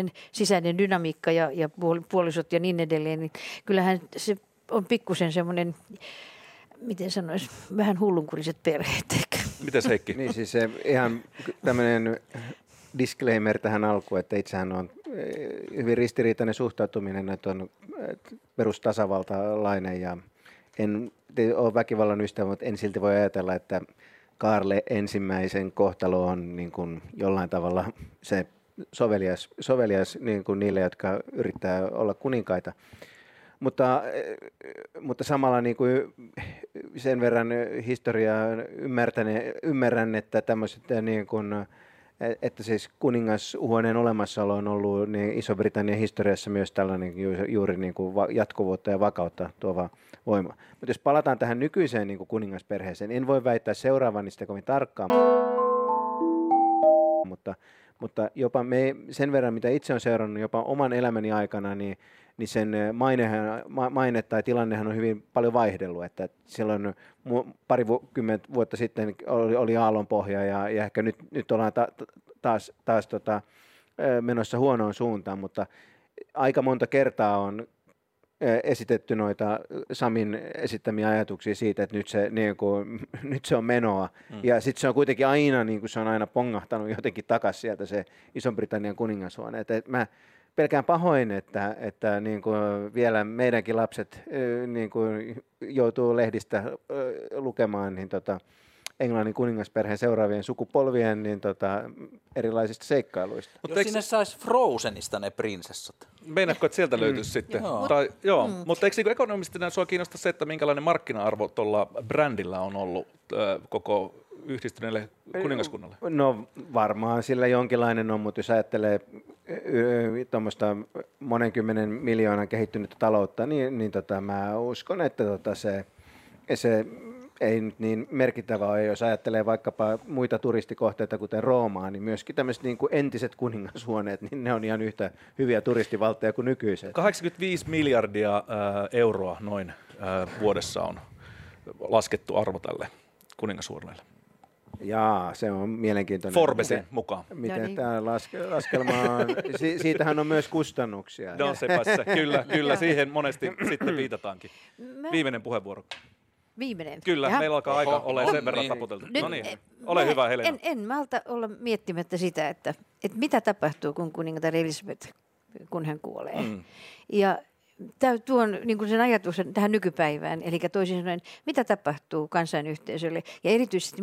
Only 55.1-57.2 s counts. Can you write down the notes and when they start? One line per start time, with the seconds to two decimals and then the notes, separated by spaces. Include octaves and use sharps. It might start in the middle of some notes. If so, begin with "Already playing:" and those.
Already playing: A3 B3
55.27 B4
55.58 C6
55.88 A5
56.21 E4
56.51 G5
56.83 D#5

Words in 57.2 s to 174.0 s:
mutta, mutta jopa me, sen verran, mitä itse on seurannut jopa oman elämäni aikana, niin, niin sen mainehan, maine tai tilannehan on hyvin paljon vaihdellut. Että silloin pari kymmentä vuotta sitten oli, oli aallonpohja ja, ja ehkä nyt, nyt ollaan ta, taas, taas tota, menossa huonoon suuntaan, mutta aika monta kertaa on esitetty noita Samin esittämiä ajatuksia siitä, että nyt se, niin kuin, nyt se on menoa. Mm. Ja sitten se on kuitenkin aina, niin kuin se on aina pongahtanut jotenkin takaisin sieltä se Ison-Britannian kuningashuone. Että mä pelkään pahoin, että, että niin kuin vielä meidänkin lapset niin kuin joutuu lehdistä lukemaan, niin tota, Englannin kuningasperheen seuraavien sukupolvien niin tota, erilaisista seikkailuista. Mutta Jos sinne saisi Frozenista ne prinsessat. Meinaatko, että sieltä löytyisi mm. sitten? Joo. Tai, joo. Mm. Mutta eikö niin ekonomistina sinua kiinnosta se, että minkälainen markkina-arvo tuolla brändillä on ollut äh, koko yhdistyneelle kuningaskunnalle? No varmaan sillä jonkinlainen on, mutta jos ajattelee tuommoista monenkymmenen miljoonan kehittynyttä taloutta, niin, niin tota, mä uskon, että tota se, se ei nyt niin merkittävä ole, jos ajattelee vaikkapa muita turistikohteita, kuten Roomaa, niin myöskin tämmöiset niin kuin entiset kuningashuoneet, niin ne on ihan yhtä hyviä turistivaltteja kuin nykyiset. 85 miljardia äh, euroa noin äh, vuodessa on laskettu arvo tälle kuningashuoneelle. Jaa, se on mielenkiintoinen. Forbesin miten, mukaan. Miten no niin. tämä laske, laskelma on, si, siitähän on myös kustannuksia. No sepä se, kyllä, kyllä, siihen monesti sitten viitataankin. Viimeinen puheenvuoro. Viimeinen. Kyllä, Jaha. meillä alkaa aika olla sen verran niin. taputeltu. No niin, ole hyvä Helena. En, en malta olla miettimättä sitä, että, että mitä tapahtuu, kun kuningatar Elisabeth, kun hän kuolee. Mm. Ja tuon niin kuin sen ajatuksen tähän nykypäivään, eli toisin sanoen, mitä tapahtuu kansainyhteisölle ja erityisesti